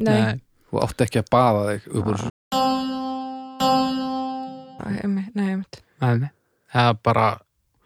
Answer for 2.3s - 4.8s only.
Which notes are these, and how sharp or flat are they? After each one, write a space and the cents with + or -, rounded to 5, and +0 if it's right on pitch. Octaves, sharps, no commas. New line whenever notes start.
C4 +0
C4 +0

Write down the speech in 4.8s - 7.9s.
Ah, einmitt, nei, einmitt. Nei, nei. það er bara